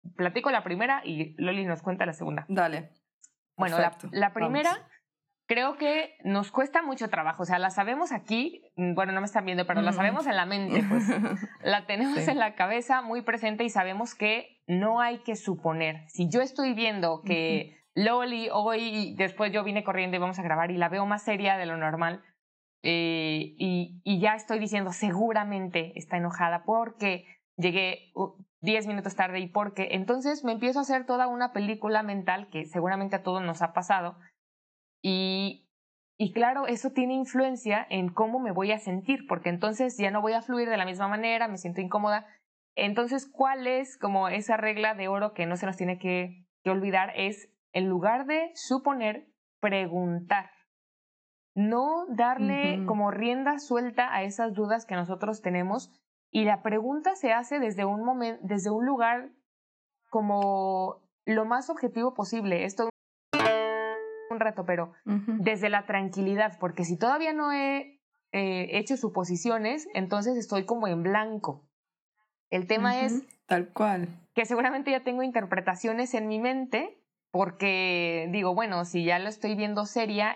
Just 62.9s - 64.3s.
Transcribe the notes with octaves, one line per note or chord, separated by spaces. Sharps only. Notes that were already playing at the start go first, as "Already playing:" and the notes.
D4
A2
A3